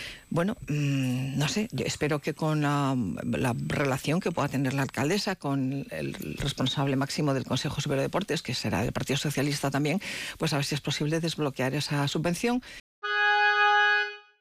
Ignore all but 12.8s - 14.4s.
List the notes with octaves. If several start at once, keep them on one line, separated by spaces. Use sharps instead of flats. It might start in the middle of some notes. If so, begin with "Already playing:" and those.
G#4 G#5 D#6 F#6